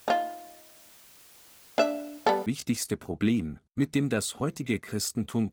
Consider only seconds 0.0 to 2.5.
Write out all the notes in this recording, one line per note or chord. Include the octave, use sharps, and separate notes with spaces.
D#4 F4
D4 E5
G3 B3 A4